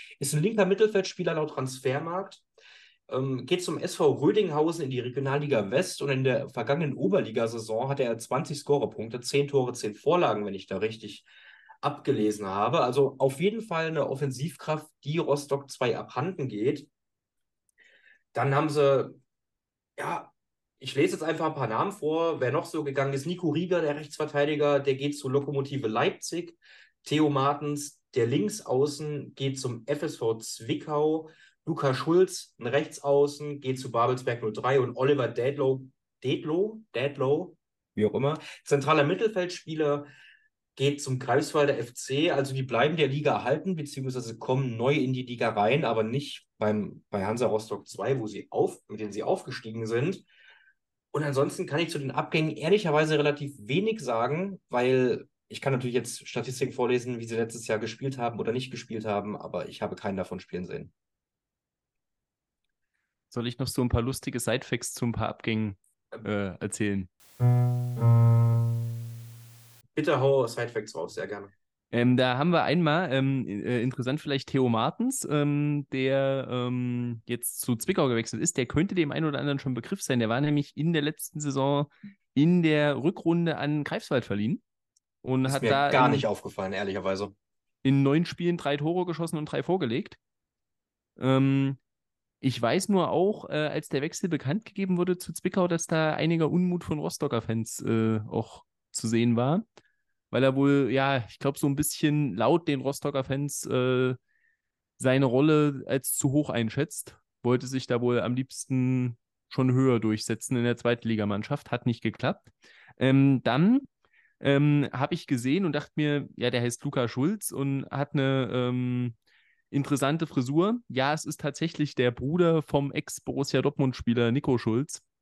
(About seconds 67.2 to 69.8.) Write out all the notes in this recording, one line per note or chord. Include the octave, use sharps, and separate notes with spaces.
B2
A#2